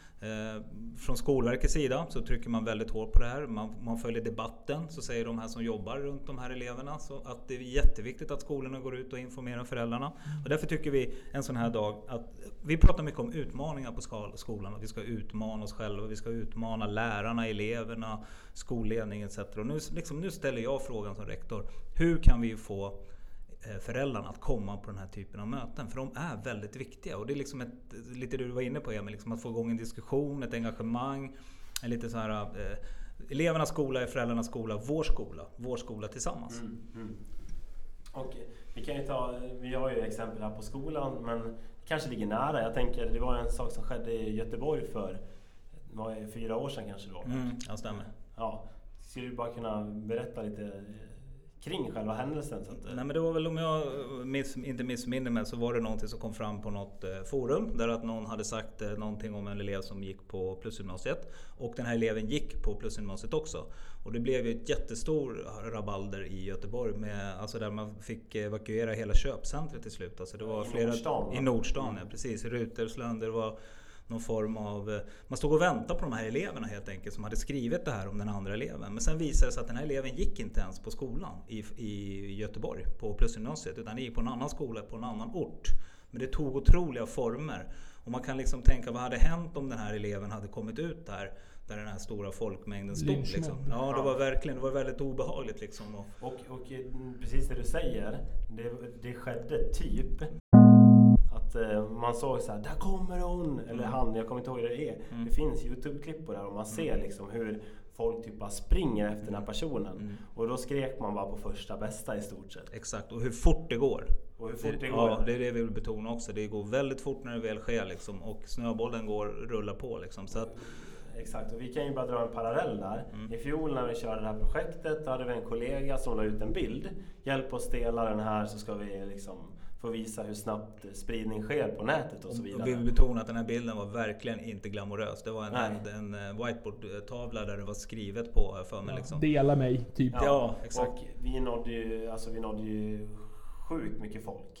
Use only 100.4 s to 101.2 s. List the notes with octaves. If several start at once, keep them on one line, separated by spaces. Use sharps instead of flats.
A#2 G#3 B3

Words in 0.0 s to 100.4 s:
Eh, från Skolverkets sida så trycker man väldigt hårt på det här. Man, man följer debatten. Så säger de här som jobbar runt de här eleverna så att det är jätteviktigt att skolorna går ut och informerar föräldrarna. Och därför tycker vi en sån här dag att vi pratar mycket om utmaningar på skolan. Att vi ska utmana oss själva, vi ska utmana lärarna, eleverna, skolledningen etc. Och nu, liksom, nu ställer jag frågan som rektor. Hur kan vi få föräldrarna att komma på den här typen av möten. För de är väldigt viktiga. Och det är liksom ett, lite det du var inne på Emil, liksom att få igång en diskussion, ett engagemang. En lite så här, eh, elevernas skola är föräldrarnas skola, vår skola, vår skola tillsammans. Mm, mm. Och vi kan ju ta, vi har ju exempel här på skolan men det kanske ligger nära. Jag tänker, det var en sak som skedde i Göteborg för det, fyra år sedan kanske då. Mm, ja, stämmer. Ja, skulle du bara kunna berätta lite eh, kring själva händelsen? Så att, eh, Nej men det var väl om jag miss, inte missminner mig så var det någonting som kom fram på något eh, forum där att någon hade sagt eh, någonting om en elev som gick på plusgymnasiet. Och den här eleven gick på plusgymnasiet också. Och det blev ju ett jättestor rabalder i Göteborg med, alltså där man fick evakuera hela köpcentret till slut. Alltså det var I flera, Nordstan? I Nordstan, ja precis. Rutor, slönder, var någon form av... Eh, man stod och väntade på de här eleverna helt enkelt som hade skrivit det här om den andra eleven. Men sen visade det sig att den här eleven gick inte ens på skolan i, i Göteborg på plusgymnasiet utan gick på en annan skola på en annan ort. Men det tog otroliga former. Och man kan liksom tänka, vad hade hänt om den här eleven hade kommit ut där? Där den här stora folkmängden stod. Liksom. Ja, det var verkligen det var väldigt obehagligt. Liksom. Och, Och, och eh, precis det du säger, det, det skedde typ